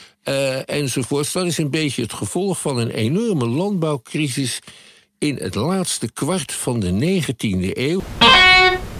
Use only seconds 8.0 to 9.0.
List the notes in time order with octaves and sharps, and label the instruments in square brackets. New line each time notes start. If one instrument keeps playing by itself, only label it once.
[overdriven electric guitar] A#3
C5
F#4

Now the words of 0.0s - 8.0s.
eh, enzovoorts, dat is een beetje het gevolg van een enorme landbouwcrisis... in het laatste kwart van de 19e eeuw.